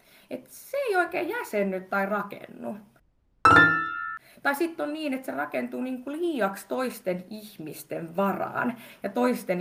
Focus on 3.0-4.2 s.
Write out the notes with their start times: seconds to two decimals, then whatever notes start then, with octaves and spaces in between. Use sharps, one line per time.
3.45 E6
3.51 F6
3.56 A6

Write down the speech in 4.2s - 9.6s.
Tai sitten on niin, että se rakentuu niin kuin liiaksi toisten ihmisten varaan ja toisten